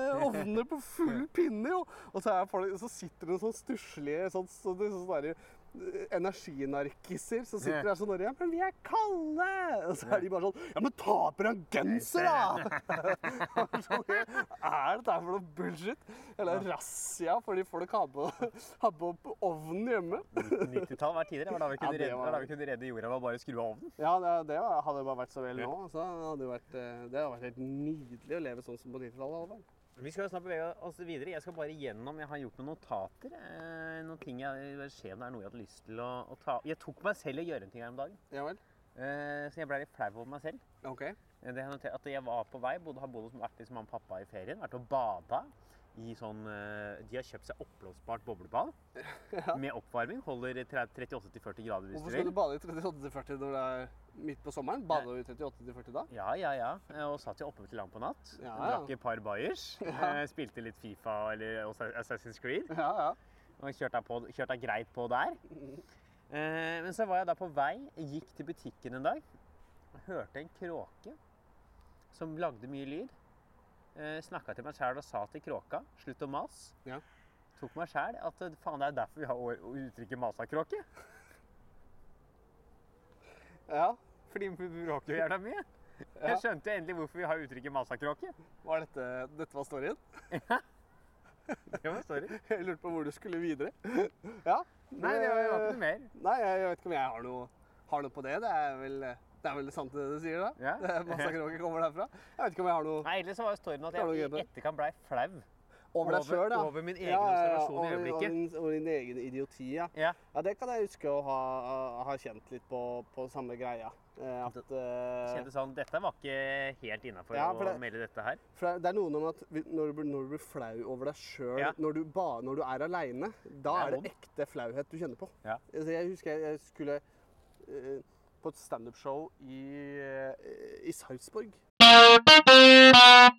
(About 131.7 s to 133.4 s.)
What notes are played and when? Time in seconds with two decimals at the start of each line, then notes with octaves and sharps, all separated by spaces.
131.81 A#3
132.28 D#4
132.47 C4
132.94 B3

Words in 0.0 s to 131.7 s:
ovner på full pinne, jo! Og så, folk, så sitter det sånn stusslige sånn, så det, sånn energinarkiser som sitter der sånn Ja, men vi er kalde! Og så er de bare sånn Ja, men ta på deg en genser, da! Sånn, er dette for noe bullshit? Eller razzia fordi folk har på, har på ovnen hjemme. 90-tall var tidligere. Var da vi kunne, ja, redde, var- var da vi kunne redde jorda ved å bare skru av ovnen. Ja, det, det hadde bare vært så vel nå. Så det hadde jo vært, eh, det hadde vært helt nydelig å leve sånn som på 90-tallet. Vi skal snart bevege oss videre. Jeg skal bare gjennom Jeg har gjort noen notater. Eh, noen ting jeg se om det er noe jeg hadde lyst til å, å ta Jeg tok meg selv i å gjøre en ting her om dagen. Ja vel? Eh, så jeg ble litt flau over meg selv. OK. Eh, Det jeg notert at jeg var på vei, bodde, har bodd hos vært liksom mamma og pappa i ferien, vært og bada i sånn eh, De har kjøpt seg oppblåsbart boblebad med oppvarming. Holder 38-40 grader hvis Hvorfor du skal du bade i 38-40 når det er midt på sommeren? Bader du i 38-40 da? Ja, ja, ja. Og satt jo oppe til langt på natt. Ja, ja. Drakk et par bayers. eh, Spilte litt Fifa eller Assassin's Creed. Ja, ja. Og kjørte på, kjørte greit på der. Eh, men så var jeg da på vei, gikk til butikken en dag, hørte en kråke som lagde mye lyd. Eh, Snakka til meg sjæl og sa til kråka 'slutt å mase'. Ja. Tok meg sjæl at eh, faen, det er derfor vi har å- 'masa kråke'. Ja. Fordi vi bråker jo jævla mye. Jeg skjønte endelig hvorfor vi har uttrykket 'masakråke'. Var dette, dette var storyen? ja. Det var story. Jeg lurte på hvor du skulle videre. Ja. Nei, det var, det var ikke noe mer. Nei, jeg vet ikke om jeg har noe, har noe på det. Det er vel, det er vel sant det du sier da? Ja. Det er Massakråke kommer derfra. Jeg vet ikke om jeg har noe Nei, ellers så var jo storyen at Det jeg på i etterkant blei flau. over deg sjøl, ja. over min egen observasjon i øyeblikket. Over din, over din egen idioti, ja. Ja. Ja, det kan jeg huske å ha, ha kjent litt på, på samme greia. Eh, At, eh, Kjente sånn, Dette var ikke helt innafor Ja, å melde dette her. for det er- det er noe med at når du, blir- når du blir flau over deg sjøl, Ja. når, du når du er aleine, da Det er er det ekte flauhet du kjenner på. Ja. Altså, jeg husker jeg, jeg skulle eh, på et standup-show i, eh, i Sarpsborg.